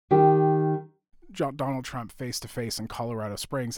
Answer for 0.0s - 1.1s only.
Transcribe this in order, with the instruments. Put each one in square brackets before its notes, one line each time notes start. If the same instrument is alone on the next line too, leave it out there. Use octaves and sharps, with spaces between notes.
[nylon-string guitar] D#3 G4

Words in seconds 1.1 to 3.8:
Donald Trump face to face in Colorado Springs.